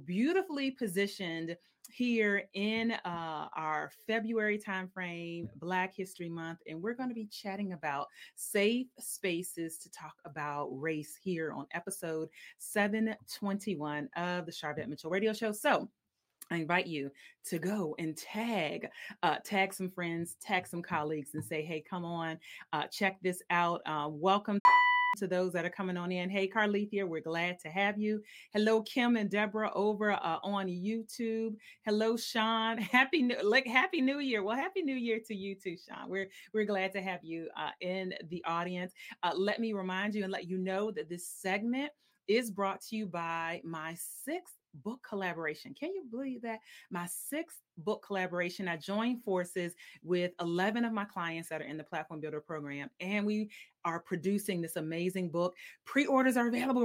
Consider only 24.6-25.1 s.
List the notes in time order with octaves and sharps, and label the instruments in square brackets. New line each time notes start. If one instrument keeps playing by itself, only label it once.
[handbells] B5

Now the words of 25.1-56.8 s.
to those that are coming on in. Hey, Carlethia, we're glad to have you. Hello, Kim and Deborah over uh, on YouTube. Hello, Sean. Happy New like Happy New Year. Well, Happy New Year to you too, Sean. We're we're glad to have you uh, in the audience. Uh, let me remind you and let you know that this segment is brought to you by my sixth book collaboration. Can you believe that? My sixth book collaboration. I joined forces with 11 of my clients that are in the Platform Builder program, and we are producing this amazing book. Pre-orders are available